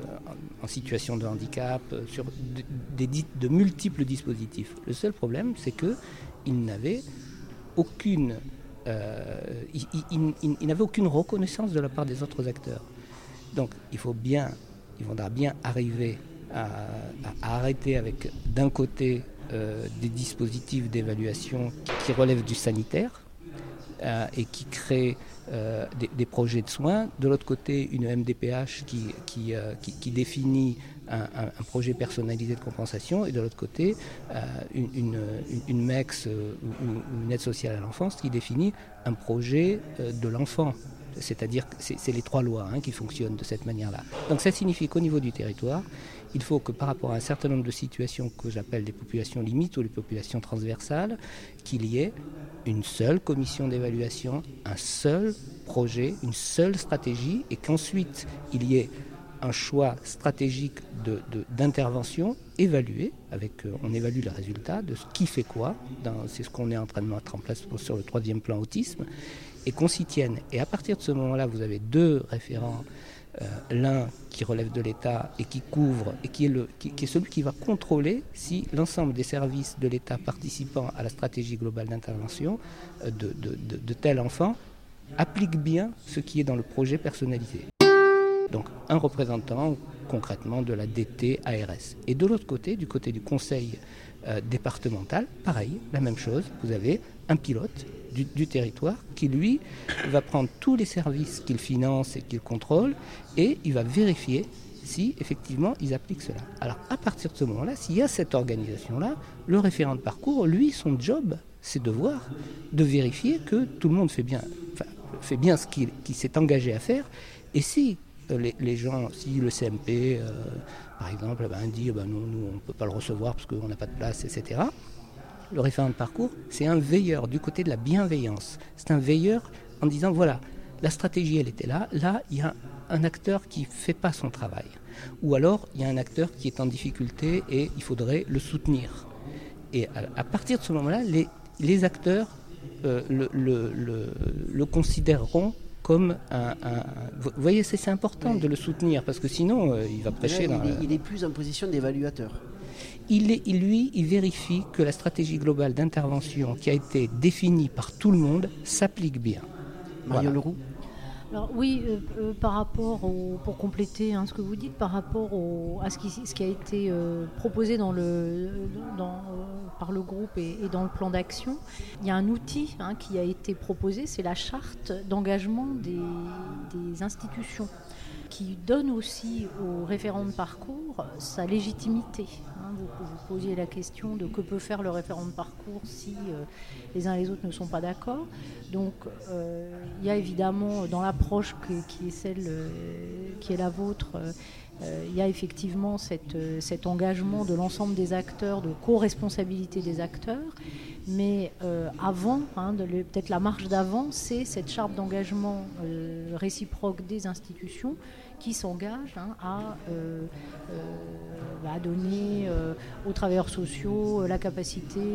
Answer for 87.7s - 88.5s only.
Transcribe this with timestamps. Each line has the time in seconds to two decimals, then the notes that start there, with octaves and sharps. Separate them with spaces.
87.81 G4